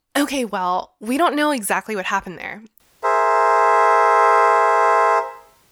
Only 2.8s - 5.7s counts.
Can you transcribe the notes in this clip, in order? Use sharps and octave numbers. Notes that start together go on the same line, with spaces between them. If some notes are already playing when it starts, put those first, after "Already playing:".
G#4 A#4 C5 E5